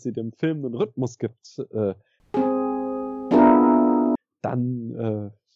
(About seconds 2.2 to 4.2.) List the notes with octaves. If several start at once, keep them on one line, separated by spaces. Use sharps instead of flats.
C4 G#4
B3 D4 E4 F4 G#4 A#4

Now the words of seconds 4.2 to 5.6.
dann äh,